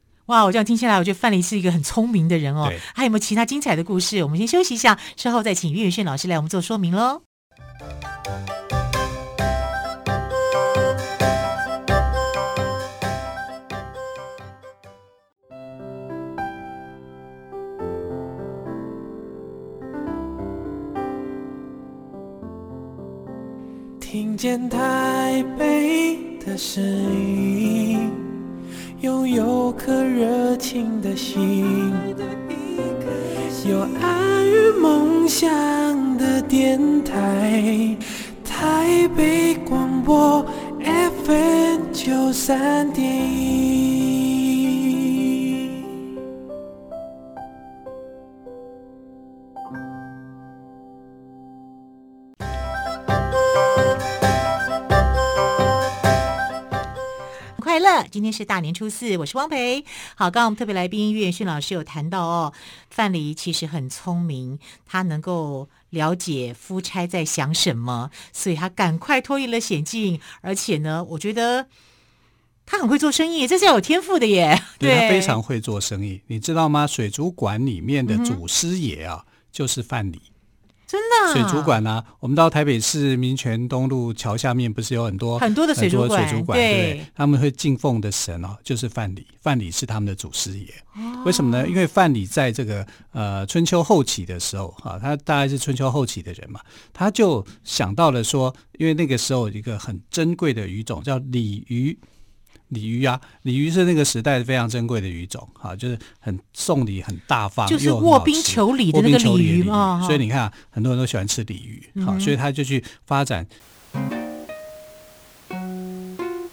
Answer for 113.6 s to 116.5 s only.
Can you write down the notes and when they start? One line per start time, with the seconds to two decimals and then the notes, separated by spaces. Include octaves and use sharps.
113.94 C#3 G#3 C4
114.10 A#3 D#4 F#4 C5 D5 G5
114.49 D#5
115.51 F#3 F#4
116.19 F4 F#4